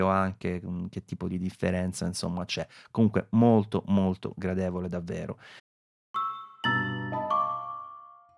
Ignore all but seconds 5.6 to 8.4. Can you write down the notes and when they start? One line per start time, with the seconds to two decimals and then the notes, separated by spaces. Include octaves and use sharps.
6.14 C#6 E6
6.64 G2 B2 A#5 E6 A6 F#7
7.12 D#5 A5 B5
7.30 F5 C#6 D6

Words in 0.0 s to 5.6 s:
ho anche che tipo di differenza insomma c'è. Comunque molto molto gradevole davvero.